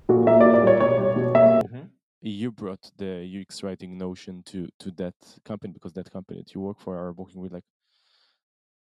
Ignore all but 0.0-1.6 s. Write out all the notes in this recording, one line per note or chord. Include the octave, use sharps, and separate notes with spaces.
A#2 F#4
A#3 E5
A#2 D5
D5
G3 C#5
B2 C#5
G3
B2
A#3 E5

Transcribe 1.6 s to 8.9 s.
Mm-hmm you brought the UX writing notion to to that company because that company that you work for are working with like